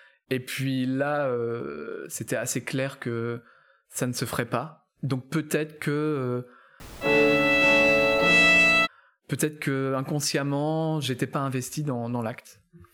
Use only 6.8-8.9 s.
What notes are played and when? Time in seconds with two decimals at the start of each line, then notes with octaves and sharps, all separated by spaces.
7.03 D3 A3 C#4 E5
7.62 D3 A3 C#4
8.20 F3 A#3 D4 E5